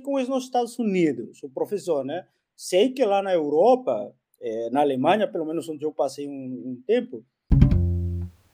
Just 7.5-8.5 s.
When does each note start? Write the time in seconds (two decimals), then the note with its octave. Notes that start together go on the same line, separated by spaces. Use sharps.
7.52 C#3
7.61 D3
7.71 F2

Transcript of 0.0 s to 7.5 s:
como é nos Estados Unidos, o professor, né? Sei que lá na Europa, eh, na Alemanha, pelo menos onde eu passei um, um tempo,